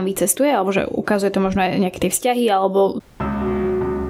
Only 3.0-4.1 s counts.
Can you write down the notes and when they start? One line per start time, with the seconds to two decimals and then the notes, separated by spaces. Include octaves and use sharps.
3.20 C#2 E6
3.40 B2
3.61 F#3
3.81 C#2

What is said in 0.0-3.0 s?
vycestuje, alebo že ukazuje to možno aj nejaké tie vzťahy, alebo